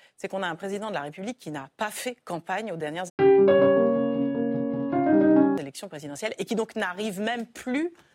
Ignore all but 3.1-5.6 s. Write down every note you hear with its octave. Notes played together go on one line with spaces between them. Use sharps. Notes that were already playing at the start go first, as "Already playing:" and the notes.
C#3 G4
G3
C#5
C#3 C#5
A#3
C#3
C#3
A#3
C#3
C#3
C#3 F4
D#4
G3
D#4
C#3
C#4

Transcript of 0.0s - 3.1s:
c'est qu'on a un président de la République qui n'a pas fait campagne aux dernières